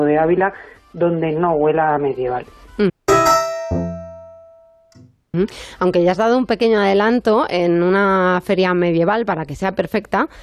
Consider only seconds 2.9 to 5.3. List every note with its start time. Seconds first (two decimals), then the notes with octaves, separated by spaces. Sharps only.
3.08 E4 G4 D#5 G#5
3.26 E5 G5 A#5
3.71 F2